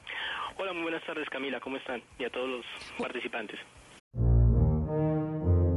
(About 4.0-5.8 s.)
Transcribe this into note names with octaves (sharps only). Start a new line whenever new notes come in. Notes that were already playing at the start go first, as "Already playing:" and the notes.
A#1
D#2
D#3
F2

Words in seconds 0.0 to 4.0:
Hola, muy buenas tardes Camila, ¿cómo están? Y a todos los participantes.